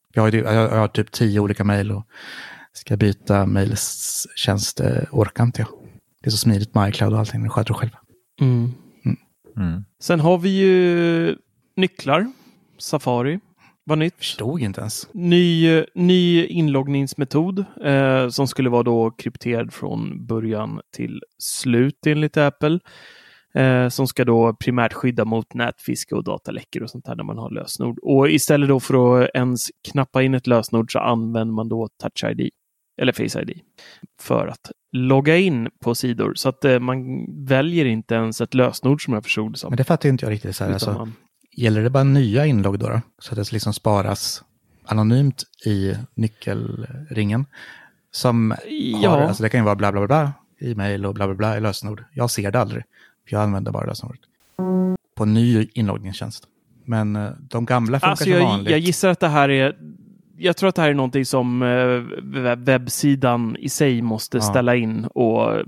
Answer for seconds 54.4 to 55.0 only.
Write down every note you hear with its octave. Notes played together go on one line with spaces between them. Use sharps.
F#3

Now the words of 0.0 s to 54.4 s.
Jag har, ju- jag jag har typ tio olika mejl och ska byta mejltjänst orkar inte jag. Det är så smidigt med iCloud och allting, det sköter själv. Mm. Mm. Sen har vi ju nycklar. Safari var nytt. Förstod inte ens. Ny, ny inloggningsmetod eh, som skulle vara då krypterad från början till slut enligt Apple. Eh, som ska då primärt skydda mot nätfiske och dataläckor och sånt där när man har lösenord. Och istället då för att ens knappa in ett lösenord så använder man då Touch ID eller Face ID för att logga in på sidor. Så att eh, man väljer inte ens ett lösenord som jag förstod det som. Men det fattar inte jag riktigt. Så här, alltså, man, Gäller det bara nya inlogg då, då? Så att det liksom sparas anonymt i nyckelringen? Som Ja. har, alltså det kan ju vara bla bla bla, bla mejl och bla bla bla i lösenord. Jag ser det aldrig, jag använder bara lösenordet.